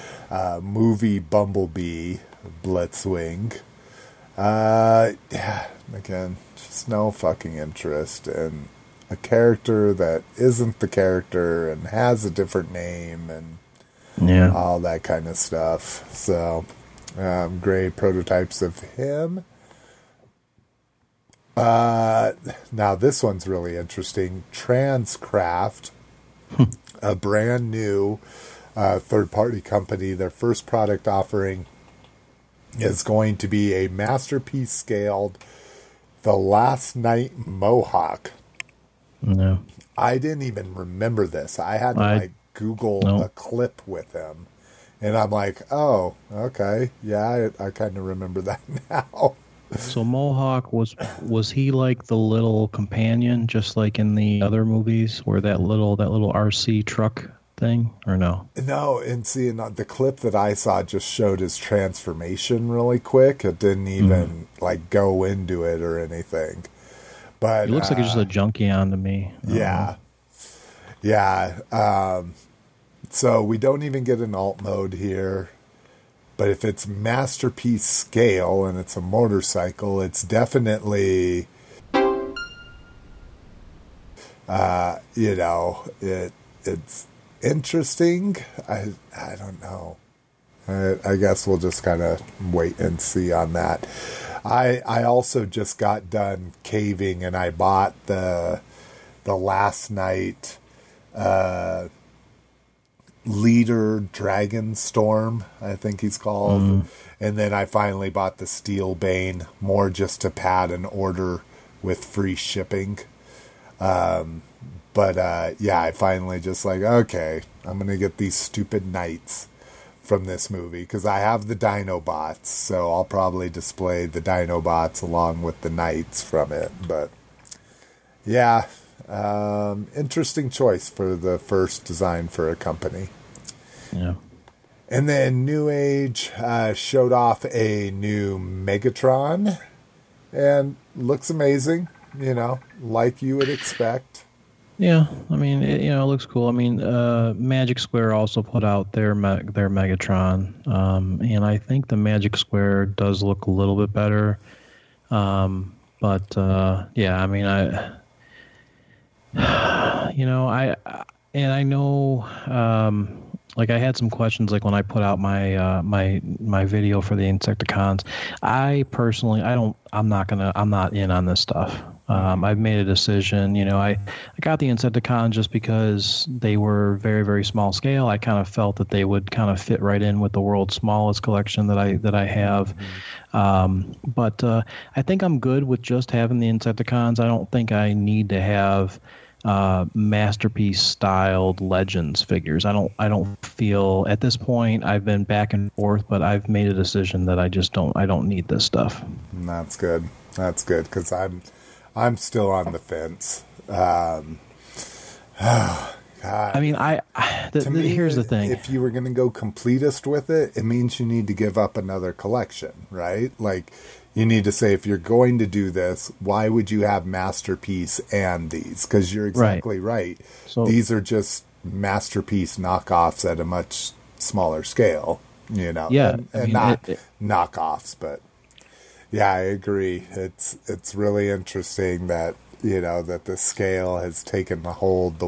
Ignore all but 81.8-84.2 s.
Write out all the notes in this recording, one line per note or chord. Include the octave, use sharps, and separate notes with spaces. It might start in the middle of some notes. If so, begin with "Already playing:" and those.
C4 C#4 E4 G4 C5
F6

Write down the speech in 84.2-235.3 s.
uh, you know, it it's interesting. I I don't know. I, I guess we'll just kind of wait and see on that. I I also just got done caving and I bought the the Last Knight uh, leader Dragon Storm, I think he's called. And then I finally bought the Steel Bane more just to pad an order with free shipping. Um, but uh, yeah, I finally just like, okay, I'm going to get these stupid knights from this movie because I have the Dinobots, so I'll probably display the Dinobots along with the knights from it. But yeah, um, interesting choice for the first design for a company. Yeah. And then New Age uh, showed off a new Megatron and looks amazing, you know, like you would expect. Yeah, I mean, it, you know, it looks cool. I mean, uh, Magic Square also put out their their Megatron, um, and I think the Magic Square does look a little bit better. Um, but uh, yeah, I mean, I, you know, I, and I know, um, like I had some questions, like when I put out my uh, my my video for the Insecticons. I personally, I don't, I'm not gonna, I'm not in on this stuff. Um, I've made a decision. You know, I, I got the Insecticons just because they were very, very small scale. I kind of felt that they would kind of fit right in with the world's smallest collection that I that I have. Um, but uh, I think I'm good with just having the Insecticons. I don't think I need to have uh, masterpiece styled legends figures. I don't I don't feel at this point I've been back and forth, but I've made a decision that I just don't I don't need this stuff. That's good. That's good because I'm I'm still on the fence. Um, God. I mean, I, I the, me, here's the thing. If you were going to go completist with it, it means you need to give up another collection, right? Like, you need to say, if you're going to do this, why would you have Masterpiece and these? Because you're exactly right. So- these are just Masterpiece knockoffs at a much smaller scale, you know? Yeah, And, I mean, not it- it- knockoffs, but yeah, I agree. It's it's really interesting that you know that the scale has taken the hold the